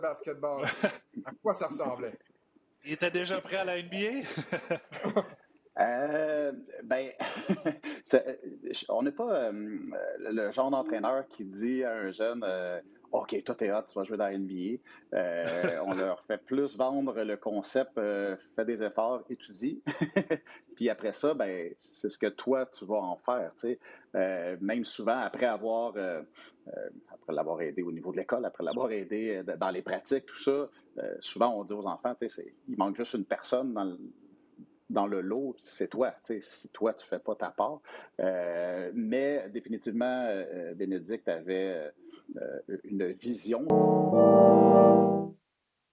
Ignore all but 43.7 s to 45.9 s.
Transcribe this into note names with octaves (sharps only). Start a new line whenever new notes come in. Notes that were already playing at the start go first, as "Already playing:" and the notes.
Already playing: D#3 F#3 A3
A2 E3 G3 A#3 D5
D5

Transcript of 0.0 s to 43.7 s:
basketball. à quoi ça ressemblait? Il était déjà prêt à la NBA? Euh, ben, on n'est pas euh, le genre d'entraîneur qui dit à un jeune euh, OK, toi, t'es hot, tu vas jouer dans la NBA. Euh, on leur fait plus vendre le concept, euh, fais des efforts, étudie. Puis après ça, ben, c'est ce que toi, tu vas en faire. Euh, même souvent, après avoir, après l'avoir aidé au niveau de l'école, après l'avoir aidé dans les pratiques, tout ça, souvent, on dit aux enfants, il manque juste une personne dans le, dans le lot, c'est toi. Si toi, tu fais pas ta part. Euh, mais définitivement, euh, Bénédicte avait euh, une vision